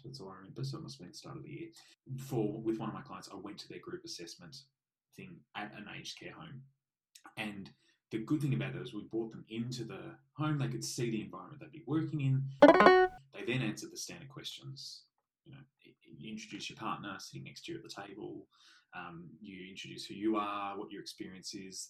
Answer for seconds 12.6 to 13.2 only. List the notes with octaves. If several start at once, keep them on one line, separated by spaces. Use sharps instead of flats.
D4
E4
F#4
G#3
F#4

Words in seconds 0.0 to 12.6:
That's all I remember. So it must have been the start of the year. For with one of my clients, I went to their group assessment thing at an aged care home, and the good thing about it is we brought them into the home. They could see the environment they'd be working in.